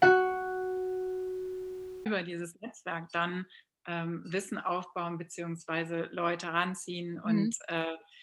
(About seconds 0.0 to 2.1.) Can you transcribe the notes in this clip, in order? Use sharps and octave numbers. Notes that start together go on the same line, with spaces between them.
F#4 F#5